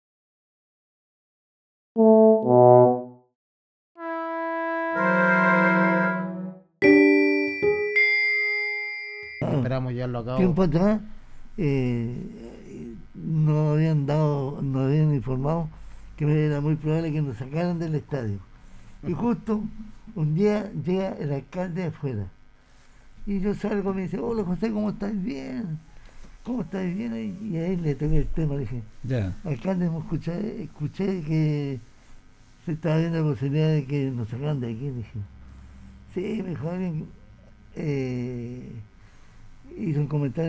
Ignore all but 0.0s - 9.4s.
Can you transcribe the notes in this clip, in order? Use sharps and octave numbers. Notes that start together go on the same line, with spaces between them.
A3
B2
E4
E3 F#3 A#4 C5
D4 G4 B6 D7
G#4
C7